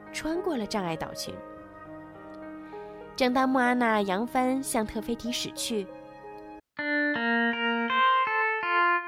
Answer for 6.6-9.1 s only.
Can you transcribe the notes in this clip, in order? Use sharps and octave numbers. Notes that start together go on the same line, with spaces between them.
D4
A#3
A#4
C5
A4
F4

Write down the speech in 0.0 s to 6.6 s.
穿过了障碍岛群。正当莫安娜扬帆向特菲提驶去。